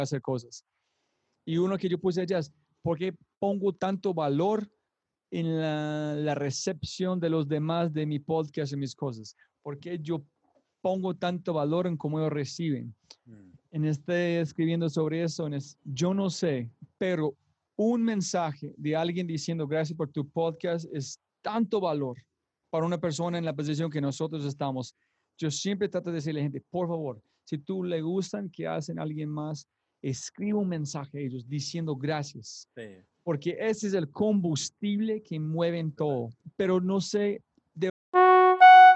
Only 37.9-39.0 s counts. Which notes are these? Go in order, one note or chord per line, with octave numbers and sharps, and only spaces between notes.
F#4
F#5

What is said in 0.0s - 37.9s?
hacer cosas. Y uno que yo puse allá es, ¿por qué pongo tanto valor en la, la recepción de los demás de mi podcast y mis cosas? ¿Por qué yo pongo tanto valor en cómo ellos reciben? Mm. En este escribiendo sobre eso, en es- yo no sé, pero un mensaje de alguien diciendo gracias por tu podcast es tanto valor para una persona en la posición que nosotros estamos. Yo siempre trato de decirle a la gente, por favor, si tú le gustan que hacen a alguien más, escribe un mensaje a ellos diciendo gracias Sí. porque ese es el combustible que mueve en todo. Pero no sé, de